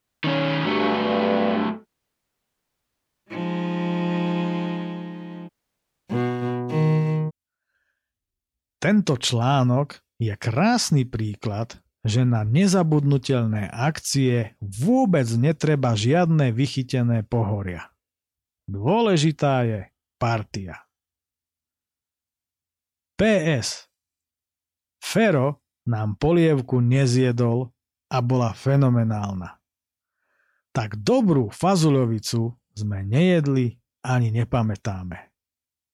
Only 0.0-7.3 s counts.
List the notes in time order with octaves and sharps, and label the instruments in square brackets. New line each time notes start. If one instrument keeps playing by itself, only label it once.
[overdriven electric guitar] D#3 C#4
[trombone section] G2 [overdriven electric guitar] F#3 A3
[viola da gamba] F3 G#3 D#4
B2
D#3